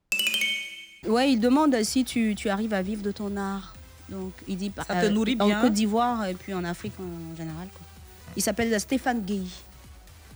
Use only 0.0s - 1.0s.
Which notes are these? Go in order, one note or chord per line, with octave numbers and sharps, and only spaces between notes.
E7
F#7
D#7
G7
C#7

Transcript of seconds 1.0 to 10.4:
Ouais, il demande si tu, tu arrives à vivre de ton art. Donc, il dit Ça te nourrit en bien Côte d'Ivoire et puis en Afrique en général. quoi. Il s'appelle Stéphane Gueye.